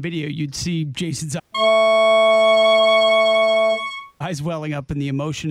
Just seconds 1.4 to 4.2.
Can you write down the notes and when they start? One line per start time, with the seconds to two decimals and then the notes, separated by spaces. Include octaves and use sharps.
1.55 A3 C#6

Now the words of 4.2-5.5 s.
eyes welling up and the emotion